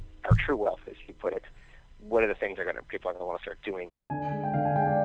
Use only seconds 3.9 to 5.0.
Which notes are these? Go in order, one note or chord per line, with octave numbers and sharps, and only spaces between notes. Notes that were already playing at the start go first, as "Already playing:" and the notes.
D3 G#5
G#3
G5
D3 F5
G#5
G#3 G5
D5